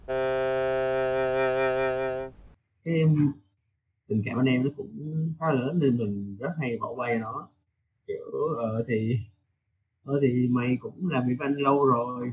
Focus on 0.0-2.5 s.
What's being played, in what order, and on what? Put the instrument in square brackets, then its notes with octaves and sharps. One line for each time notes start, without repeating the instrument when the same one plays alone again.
[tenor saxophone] C3